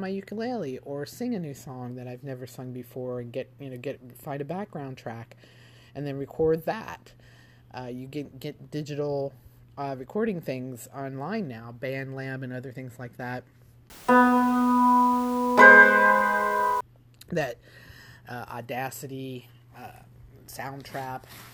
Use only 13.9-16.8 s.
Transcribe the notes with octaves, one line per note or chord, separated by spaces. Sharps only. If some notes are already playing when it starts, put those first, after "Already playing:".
B3
G#3 B4 C5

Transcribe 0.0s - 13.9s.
my ukulele, or sing a new song that I've never sung before, and get you know get find a background track, and then record that. Uh, you get get digital uh, recording things online now, BandLab and other things like that.